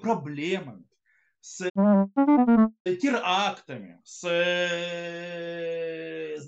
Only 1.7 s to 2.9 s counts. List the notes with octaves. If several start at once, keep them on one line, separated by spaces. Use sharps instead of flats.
G3
G#3
G3
C#4
D4
B3
A#3
A3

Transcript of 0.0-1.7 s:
проблемами, с